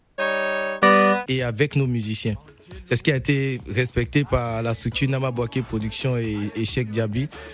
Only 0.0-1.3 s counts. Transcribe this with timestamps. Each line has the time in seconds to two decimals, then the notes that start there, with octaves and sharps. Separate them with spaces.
0.19 G3 D#4 C#5
0.83 G3 B3 D5 A#6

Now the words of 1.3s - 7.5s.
et avec nos musiciens. C'est ce qui a été respecté par la structure Nama Boaké Production et, et Cheikh Diaby.